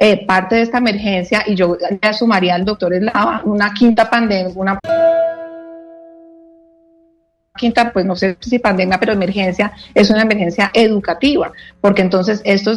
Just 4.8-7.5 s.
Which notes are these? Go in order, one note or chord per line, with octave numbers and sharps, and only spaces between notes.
E4 B4 F5